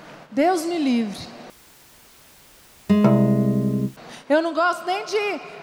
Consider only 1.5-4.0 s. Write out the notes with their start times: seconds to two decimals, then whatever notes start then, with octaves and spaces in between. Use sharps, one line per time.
2.89 G#3
3.04 C2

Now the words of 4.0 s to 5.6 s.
Eu não gosto nem de